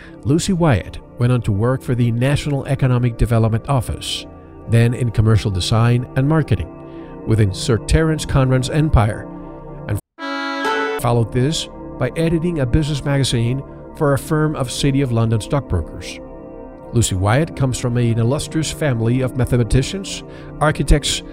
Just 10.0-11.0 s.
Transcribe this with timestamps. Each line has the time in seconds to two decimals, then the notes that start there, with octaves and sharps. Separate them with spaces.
10.20 C#4 E4
10.64 A4 B4 F#5